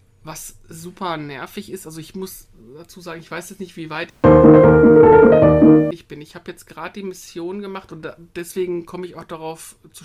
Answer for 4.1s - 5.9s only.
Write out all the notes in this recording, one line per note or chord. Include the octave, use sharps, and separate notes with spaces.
D#2 C5
D#3 A#3 D#4
C5
D#2 A#4
D#3 A#3 D#4
A#4
D#2 A4
A#4
D#3 A#3 D#4 C5
D#5
D#2 D5
D#3 A#3 D#4